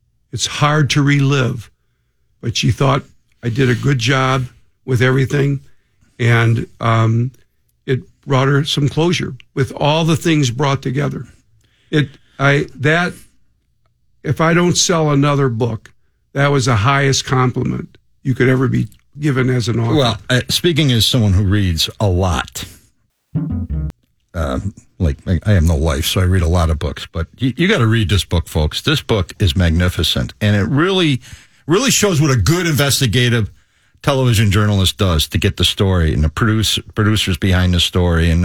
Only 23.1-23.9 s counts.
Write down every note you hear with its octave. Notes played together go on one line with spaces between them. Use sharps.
D#3 F3 C#4 D4
F2 G#3 A#3 B3
C#2 D#3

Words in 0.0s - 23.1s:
It's hard to relive, but she thought I did a good job with everything. And um, it brought her some closure with all the things brought together. It, I, that, if I don't sell another book, that was the highest compliment you could ever be given as an author. Well, uh, speaking as someone who reads a lot,